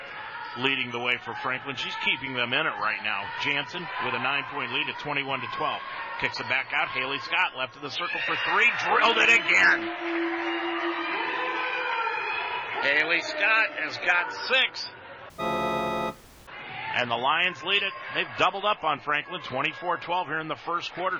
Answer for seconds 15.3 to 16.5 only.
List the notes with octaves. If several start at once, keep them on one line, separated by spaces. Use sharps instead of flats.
D2 C#3 F3 E5 D#6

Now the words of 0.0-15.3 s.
leading the way for Franklin. She's keeping them in it right now. Jansen with a nine-point lead at 21 to 12. Kicks it back out. Haley Scott left of the circle for three. Drilled it again. Haley Scott has got six.